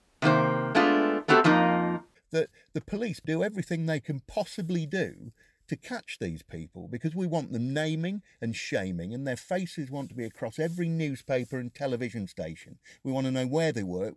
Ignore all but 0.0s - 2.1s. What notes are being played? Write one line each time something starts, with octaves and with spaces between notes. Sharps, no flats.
C3 D#3 A#3 C5
G#3 A3 B3 D4 F4
A3 B3 C4 F#4 G4 A4
F2 F3 A#3 D#4 A#4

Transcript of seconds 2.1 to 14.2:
that the police do everything they can possibly do to catch these people because we want them naming and shaming and their faces want to be across every newspaper and television station. We want to know where they work.